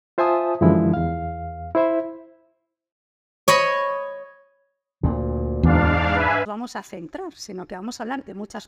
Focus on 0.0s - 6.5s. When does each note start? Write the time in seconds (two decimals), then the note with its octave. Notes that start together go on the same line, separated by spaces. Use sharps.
0.18 F4 C5 E5 G#5 A5 D#6
0.61 F#2 D3 E3 F3 G#3 E4
0.94 E2 F5
1.75 E4 C5 E5
3.48 C#5 D#5 B5
5.03 D2 A#2
5.63 E2 G#2 D4 F5
6.15 B4 E5 G#5